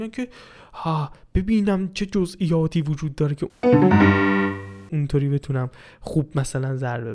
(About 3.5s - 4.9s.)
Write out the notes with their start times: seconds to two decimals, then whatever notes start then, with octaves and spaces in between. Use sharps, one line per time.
3.63 B3
3.72 D3
3.82 F#3
3.91 G#2
4.00 G2